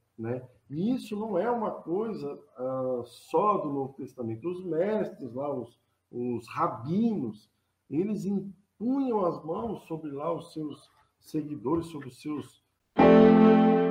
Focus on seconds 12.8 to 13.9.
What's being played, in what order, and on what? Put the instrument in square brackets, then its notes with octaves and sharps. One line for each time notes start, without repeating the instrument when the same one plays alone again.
[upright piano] F3 C4 G4 D5 [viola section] A3
[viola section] A3